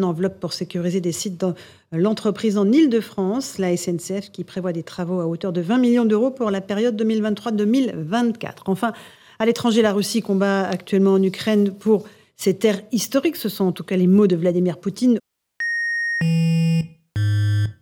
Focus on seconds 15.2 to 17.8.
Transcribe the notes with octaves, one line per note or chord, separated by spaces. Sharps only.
A#6
E3
G#2